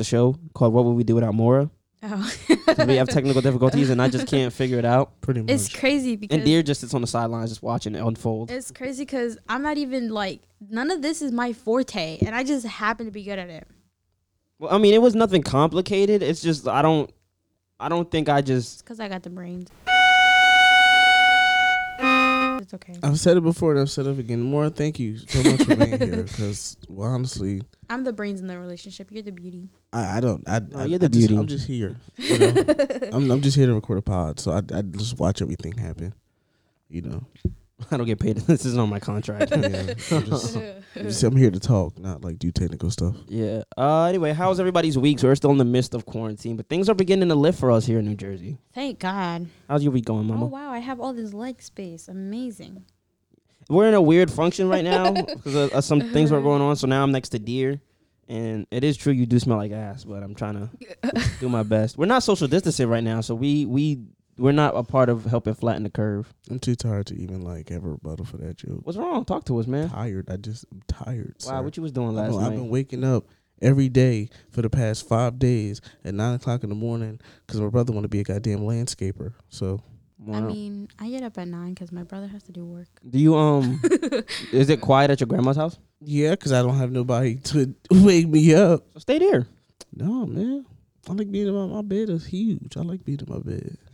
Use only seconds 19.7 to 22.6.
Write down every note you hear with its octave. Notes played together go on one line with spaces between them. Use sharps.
F#5
C4 D#6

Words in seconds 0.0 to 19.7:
show called "What Would We Do Without Maura?" Oh. 'Cause we have technical difficulties, and I just can't figure it out. Pretty much. it's crazy because And Dir just sits on the sidelines, just watching it unfold. it's crazy because I'm not even like none of this is my forte, and I just happen to be good at it. Well, I mean, it was nothing complicated. It's just I don't, I don't think I just. Because I got the brains.